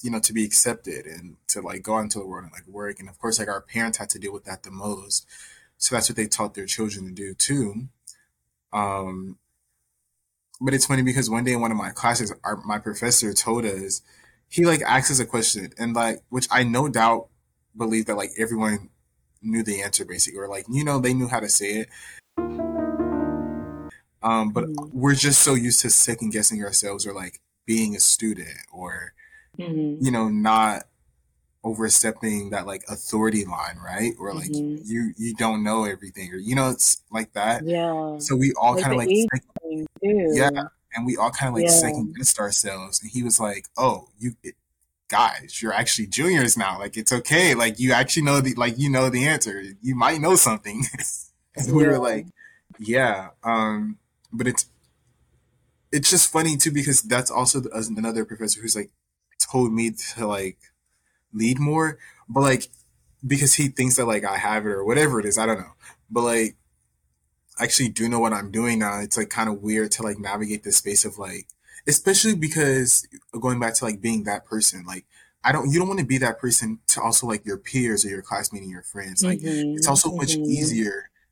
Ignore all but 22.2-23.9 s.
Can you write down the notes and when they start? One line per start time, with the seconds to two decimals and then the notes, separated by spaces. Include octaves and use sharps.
22.37 D#2 F4
22.58 D#2 E4
22.75 E4
22.78 D#2 D#4
22.99 D#2 F4
23.12 D4
23.20 D#3 D#4
23.40 D#2
23.61 D#2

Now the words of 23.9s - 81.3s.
Um, but mm-hmm. we're just so used to second guessing ourselves or like being a student or mm-hmm. you know not overstepping that like authority line right or like mm-hmm. you you don't know everything or you know it's like that yeah so we all like kind of like yeah and we all kind of like yeah. second guessed ourselves. And he was like, "Oh, you guys, you're actually juniors now. Like it's okay. Like you actually know the like you know the answer. You might know something." and yeah. we were like, "Yeah." Um, but it's it's just funny too because that's also another professor who's like told me to like lead more, but like because he thinks that like I have it or whatever it is. I don't know, but like actually do know what I'm doing now, it's like kind of weird to like navigate the space of like, especially because going back to like being that person, like I don't, you don't want to be that person to also like your peers or your classmates and your friends. Like mm-hmm, it's also mm-hmm. much easier